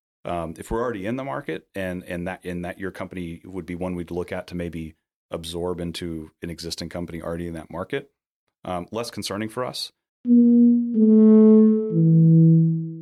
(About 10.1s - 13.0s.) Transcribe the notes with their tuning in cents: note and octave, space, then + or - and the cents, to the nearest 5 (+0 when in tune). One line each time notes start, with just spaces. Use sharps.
A#3 +40
A3 -20
E3 -20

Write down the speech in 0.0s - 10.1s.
Um, if we're already in the market, and and that in that your company would be one we'd look at to maybe absorb into an existing company already in that market um, less concerning for us.